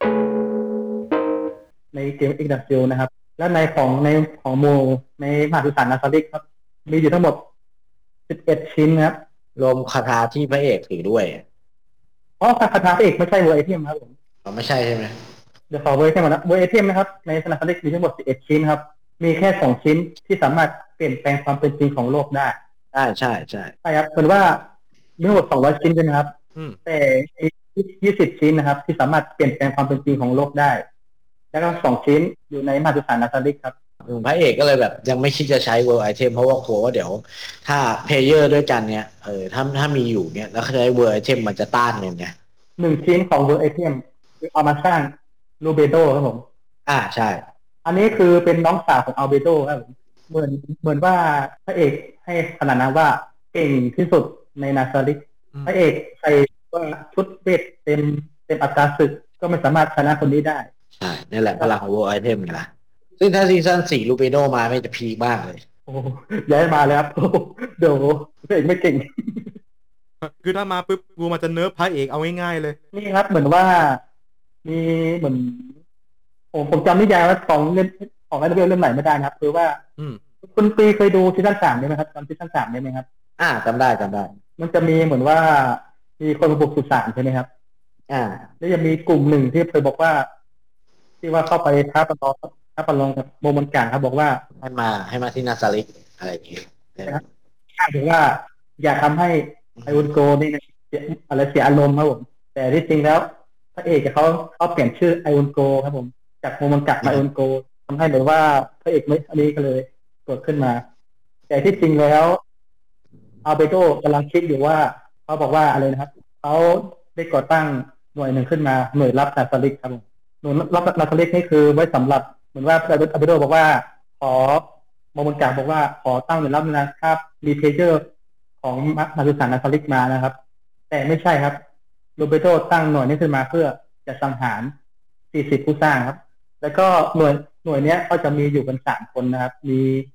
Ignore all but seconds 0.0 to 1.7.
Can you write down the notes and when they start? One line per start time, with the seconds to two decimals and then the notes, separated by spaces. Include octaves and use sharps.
0.01 A3 G#4 B4 C#5
1.12 D#4 A#4 C5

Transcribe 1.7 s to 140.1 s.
ในเกม Yggdrasil นะครับ และในของใน ของโมในมหาสุสานนาซาลิกครับมีอยู่ทั้งหมด 11ชิ้นนะครับ รวมคทาที่พระเอกถือด้วย อ๋อคทาเอกไม่ใช่ world item ครับผม อ๋อไม่ใช่ใช่ไหม เดี๋ยวขอ world item ก่อนนะ world item นะครับ ในสุสานนาซาลิกมีทั้งหมด11ชิ้นครับ มีแค่2ชิ้น ที่สามารถเปลี่ยนแปลงความเป็นจริงของโลกได้ใช่ใช่ใช่ใช่ครับเหมือนว่า มีทั้งหมด200ชิ้นใช่ไหมครับอืมแต่ ยี่สิบชิ้นนะครับ ที่สามารถเปลี่ยนแปลงความเป็นจริงของโลกได้แล้วก็สองชิ้นอยู่ในมหาสุสานนาซาลิกครับ อืมพระเอกก็เลยแบบยังไม่คิดจะใช้ world item เพราะว่ากลัวว่าเดี๋ยว ถ้า player ด้วยกันเนี่ยเออถ้าถ้ามีอยู่เนี่ยแล้วเขาใช้ world item มันจะต้านกันไง หนึ่งชิ้นของ world ไอเทม เอามาสร้างรูเบโดครับผมอ่าใช่อันนี้คือเป็นน้องสาวของอัลเบโดครับผมเหมือนเหมือนว่าพระเอกให้ขนาดนั้นว่าเก่งที่สุดในนาซาลิกอืมพระเอกใส่ว่าชุดเวทเต็มเต็มอัตราศึกก็ไม่สามารถชนะคนนี้ได้ ใช่นี่แหละพลังของ world item ไงล่ะ ซึ่งถ้าซีซั่นสี่รูเบโดมาไม่จะพีคมากเลย โอ้โหย้ายมาแล้วครับโอ้โหเดี๋ยวพระเอกไม่เก่ง คือถ้ามาปุ๊บกูมันจะ nerf พระเอกเอาง่ายๆเลย นี่ครับ เหมือนว่า มีเหมือนผมผมจำนิยายว่าของเล่มของไอ้เรื่องเล่มไหนไม่ได้นะครับ คือว่าอืมคุณปีเคยดูซีซั่นสามได้ไหมครับจำซีซั่นสามได้ไหมครับอ่าจำได้จำได้มันจะมีเหมือนว่ามีคนมาบุกสุสานใช่ไหมครับอ่าแล้วยังมีกลุ่มหนึ่งที่เคยบอกว่าที่ว่าเข้าไปท้าประลองท้าประลองกับโมมันการครับบอกว่าให้มาให้มาที่นาซาลิกอะไรอย่างงี้ครับอ้างถึงว่าอย่าทำให้ไออุนโกนี่เสียอะไรเสียอารมณ์ครับผมแต่ที่จริงแล้วพระเอกเขาเขาเปลี่ยนชื่อไออุนโกครับผมจากโมมันกัดมาไออุนโกทำให้แบบว่าพระเอกไม่อันนี้ก็เลยเกิดขึ้นมาแต่ที่จริงแล้วอาเบโตกำลังคิดอยู่ว่าเขาบอกว่าอะไรนะครับเขาได้ก่อตั้งหน่วยหนึ่งขึ้นมาหน่วยรับนาซาลิกครับผมหน่วยรับนาซาลิกนี่คือไว้สำหรับเหมือนว่าอาเบโตบอกว่าขอโมมันกัดบอกว่าขอตั้งหน่วยรับนะครับมีเพเจอร์ของมาตุสานนาซาลิกมานะครับแต่ไม่ใช่ครับโรเบโตตั้งหน่วยนี้ขึ้นมาเพื่อจะสังหาร 40 ผู้สร้างครับ แล้วก็หน่วยหน่วยนี้ก็จะมีอยู่กันสามคนนะครับ มี